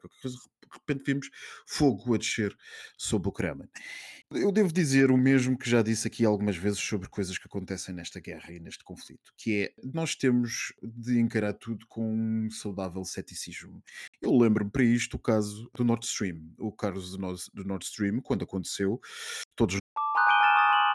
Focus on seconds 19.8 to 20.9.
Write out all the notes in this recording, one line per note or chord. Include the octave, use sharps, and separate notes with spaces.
A5 D6
G#5 A#5 C6 D#6 F#6 G6
G#5 D6 G6 D7 D#7 G7
G#5 F6 A6 E7
C#6 D#6 A6
G#5 C6 F#7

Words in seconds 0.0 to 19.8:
qualquer coisa, de repente vimos fogo a descer sobre o Kremlin. Eu devo dizer o mesmo que já disse aqui algumas vezes sobre coisas que acontecem nesta guerra e neste conflito, que é, nós temos de encarar tudo com um saudável ceticismo. Eu lembro-me para isto o caso do Nord Stream. O caso do Nord Stream, quando aconteceu, todos